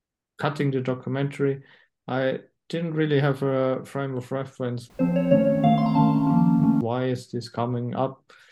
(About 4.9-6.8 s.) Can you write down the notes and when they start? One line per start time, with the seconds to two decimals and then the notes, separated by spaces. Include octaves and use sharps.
4.99 F3 C4 C5
5.16 C#5
5.31 D#3 A3 C#4 C#5
5.63 D#3 A3 C4 F5
5.78 C6
5.86 A#5
5.95 D#3 A3 C#4 A5
6.27 F3 A#3 C#4
6.60 D#3 A3 C#4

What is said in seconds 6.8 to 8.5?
Why is this coming up?